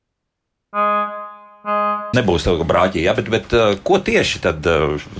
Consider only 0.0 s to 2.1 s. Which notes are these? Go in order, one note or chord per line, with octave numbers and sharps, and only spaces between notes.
G#3
G#3